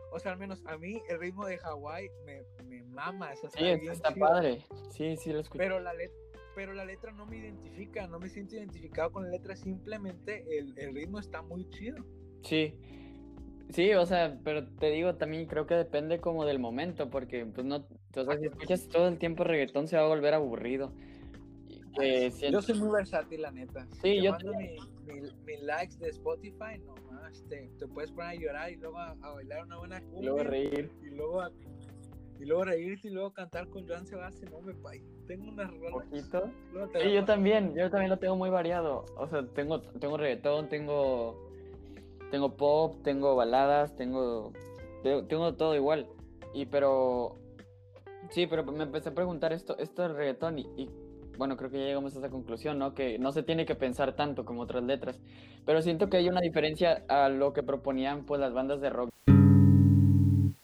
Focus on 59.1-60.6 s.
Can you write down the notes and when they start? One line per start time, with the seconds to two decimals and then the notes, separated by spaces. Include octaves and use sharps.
59.28 G2 C#3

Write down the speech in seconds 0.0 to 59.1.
O sea, al menos a mí el ritmo de Hawái me, me mama, eso está Sí, bien está chido. padre. Sí, sí, lo escuché. Pero la letra pero la letra no me identifica, no me siento identificado con la letra, simplemente el, el ritmo está muy chido. Sí. Sí, o sea, pero te digo, también creo que depende como del momento, porque pues no, o sea, si escuchas todo el tiempo reggaetón se va a volver aburrido. Y que siento- Yo soy muy versátil, la neta. Si Sí, te yo mando mi, mi, mi likes de Spotify, no más, te, te puedes poner a llorar y luego a, a bailar una buena y cumbia. luego reír. y luego a- y luego reírte y luego cantar con Joan Sebastián, no me pay. Tengo unas rolas. Poquito. Sí, yo también, yo también lo tengo muy variado. O sea, tengo, tengo reggaetón, tengo, tengo pop, tengo baladas, tengo, tengo, tengo todo igual. Y pero, sí, pero me empecé a preguntar esto, esto del reggaetón y, y, bueno, creo que ya llegamos a esa conclusión, ¿no? Que no se tiene que pensar tanto como otras letras. Pero siento que hay una diferencia a lo que proponían pues las bandas de rock